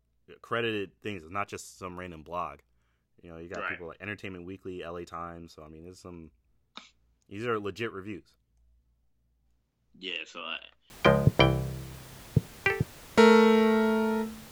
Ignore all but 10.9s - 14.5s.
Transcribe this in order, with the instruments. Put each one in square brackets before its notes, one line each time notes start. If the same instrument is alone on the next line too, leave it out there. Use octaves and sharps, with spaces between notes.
[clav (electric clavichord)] C#2 F3 G#3 G5
C2 E3 G5
G4 A4
[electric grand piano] A3 A#4